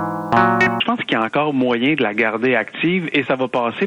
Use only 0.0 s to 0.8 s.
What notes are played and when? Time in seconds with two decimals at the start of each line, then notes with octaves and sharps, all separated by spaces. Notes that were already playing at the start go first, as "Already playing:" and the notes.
Already playing: G#2 E3
0.32 A#2 F#3
0.61 F#4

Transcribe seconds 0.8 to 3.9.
Je pense qu'il y a encore moyen de la garder active et ça va passer